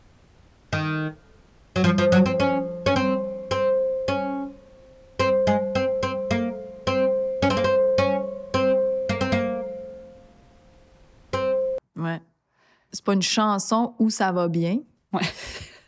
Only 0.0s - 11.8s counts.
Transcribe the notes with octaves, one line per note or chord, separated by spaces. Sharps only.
D#3
F#3
F3
F3
F#3
C4
C#4
C#4
C4
C4
C#4
C4
G#3
C4
C4
A#3
C4
C#4
C4
A#3
C4
C#4
C4
A#3
C4
A#3
C4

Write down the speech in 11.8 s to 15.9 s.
Ouais. C'est pas une chanson où ça va bien. Ouais.